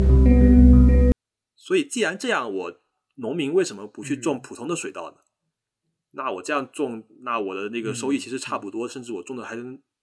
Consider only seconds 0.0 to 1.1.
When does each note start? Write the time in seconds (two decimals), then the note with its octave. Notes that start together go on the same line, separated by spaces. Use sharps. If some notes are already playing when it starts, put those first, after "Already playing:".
Already playing: C2 G3
0.09 C3
0.26 B3
0.41 G3
0.57 C2
0.73 C3
0.89 B3